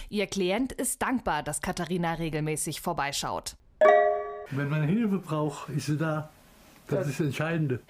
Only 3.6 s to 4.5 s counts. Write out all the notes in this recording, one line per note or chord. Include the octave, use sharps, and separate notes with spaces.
G#4 D#5 F5